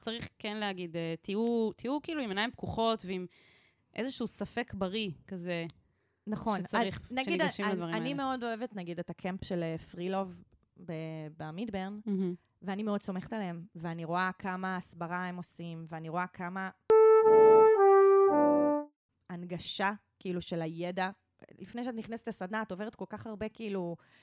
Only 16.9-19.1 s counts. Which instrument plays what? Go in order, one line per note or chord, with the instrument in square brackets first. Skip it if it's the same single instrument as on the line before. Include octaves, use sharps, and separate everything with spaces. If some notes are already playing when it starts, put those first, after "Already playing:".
Already playing: [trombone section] A4
E2 D3 A3 A4
G4
A2 F#3 B3 D4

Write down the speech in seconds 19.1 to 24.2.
הנגשה, כאילו, של הידע. לפני שאת נכנסת לסדנה, את עוברת כל כך הרבה, כאילו,